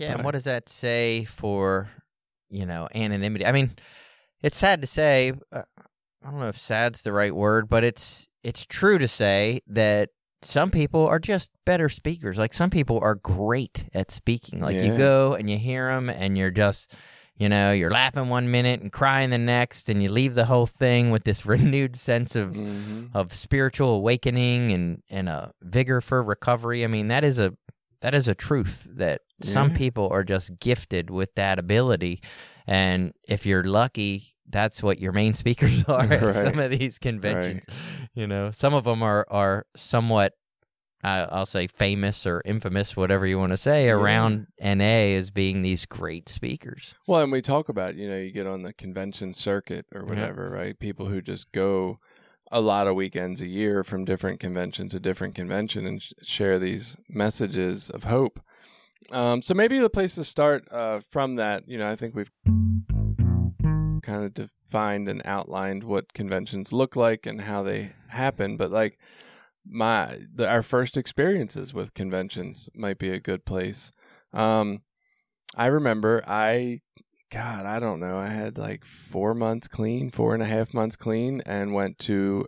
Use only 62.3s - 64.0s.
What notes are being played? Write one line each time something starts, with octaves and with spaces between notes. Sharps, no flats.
F#2 A3
G#1
F2 A#2
G#1 D#3